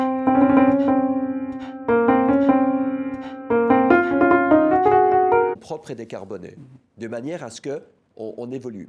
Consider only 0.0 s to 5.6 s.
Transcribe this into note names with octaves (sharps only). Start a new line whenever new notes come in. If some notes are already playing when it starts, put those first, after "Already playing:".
Already playing: C4
C4
C#4
C4
C#4
C4
C#4
C4
A#3
C4
C#4
C4
A#3
C4
F4
C#4
F4
F4
D#4
F#4
G#4
F#4
F#4
A#4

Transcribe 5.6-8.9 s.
propre et décarbonée, de manière à ce qu'on on évolue.